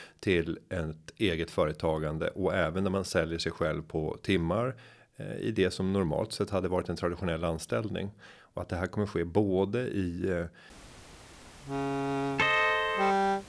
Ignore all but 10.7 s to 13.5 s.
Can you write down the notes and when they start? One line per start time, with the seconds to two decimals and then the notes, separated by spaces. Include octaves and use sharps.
11.62 C#3
12.40 A4 C5 D#5
12.97 G3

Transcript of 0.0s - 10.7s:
till ett eget företagande och även när man säljer sig själv på timmar eh, i det som normalt sett hade varit en traditionell anställning och att det här kommer ske både i eh,